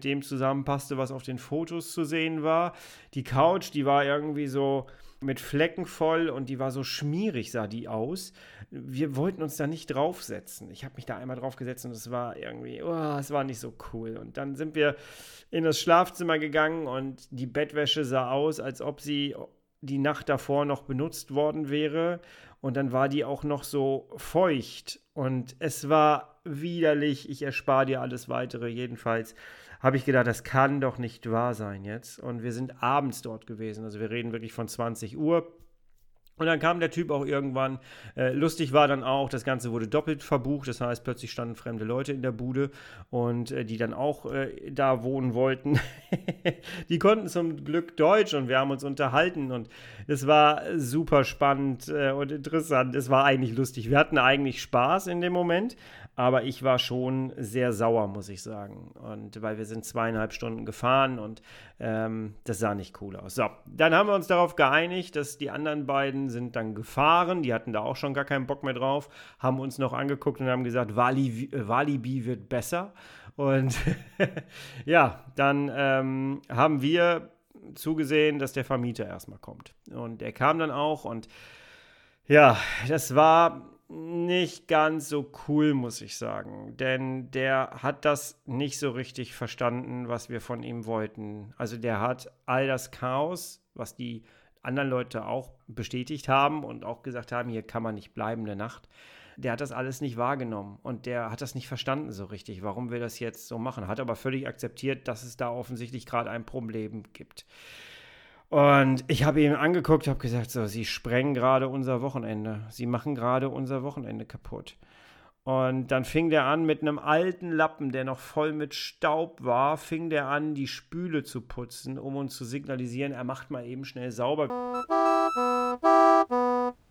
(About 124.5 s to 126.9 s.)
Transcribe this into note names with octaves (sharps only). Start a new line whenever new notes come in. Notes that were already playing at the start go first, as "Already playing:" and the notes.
Already playing: B3
E6
E4 G4
E6
B3
E4 G4
B3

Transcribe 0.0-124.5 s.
dem zusammenpasste, was auf den Fotos zu sehen war. Die Couch, die war irgendwie so mit Flecken voll und die war so schmierig, sah die aus. Wir wollten uns da nicht draufsetzen. Ich habe mich da einmal draufgesetzt und es war irgendwie, oh, es war nicht so cool. Und dann sind wir in das Schlafzimmer gegangen und die Bettwäsche sah aus, als ob sie die Nacht davor noch benutzt worden wäre. Und dann war die auch noch so feucht. Und es war widerlich, ich erspare dir alles weitere. Jedenfalls habe ich gedacht, das kann doch nicht wahr sein jetzt. Und wir sind abends dort gewesen. Also wir reden wirklich von 20 Uhr. Und dann kam der Typ auch irgendwann. Äh, lustig war dann auch, das Ganze wurde doppelt verbucht. Das heißt, plötzlich standen fremde Leute in der Bude und äh, die dann auch äh, da wohnen wollten. die konnten zum Glück Deutsch und wir haben uns unterhalten und es war super spannend äh, und interessant. Es war eigentlich lustig. Wir hatten eigentlich Spaß in dem Moment, aber ich war schon sehr sauer, muss ich sagen. Und weil wir sind zweieinhalb Stunden gefahren und ähm, das sah nicht cool aus. So, dann haben wir uns darauf geeinigt, dass die anderen beiden sind dann gefahren. Die hatten da auch schon gar keinen Bock mehr drauf, haben uns noch angeguckt und haben gesagt, Wali, Walibi wird besser. Und ja, dann ähm, haben wir zugesehen, dass der Vermieter erstmal kommt. Und der kam dann auch und ja, das war nicht ganz so cool, muss ich sagen. Denn der hat das nicht so richtig verstanden, was wir von ihm wollten. Also der hat all das Chaos, was die anderen Leute auch bestätigt haben und auch gesagt haben, hier kann man nicht bleiben eine Nacht. Der hat das alles nicht wahrgenommen und der hat das nicht verstanden so richtig, warum wir das jetzt so machen. Hat aber völlig akzeptiert, dass es da offensichtlich gerade ein Problem gibt. Und ich habe ihn angeguckt, habe gesagt, so, sie sprengen gerade unser Wochenende. Sie machen gerade unser Wochenende kaputt. Und dann fing der an mit einem alten Lappen, der noch voll mit Staub war, fing der an, die Spüle zu putzen, um uns zu signalisieren, er macht mal eben schnell sauber,